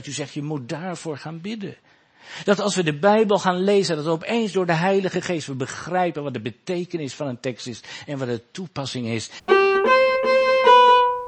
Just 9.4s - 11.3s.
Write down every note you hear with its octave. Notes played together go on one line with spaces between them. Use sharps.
G4
C5
C5
B4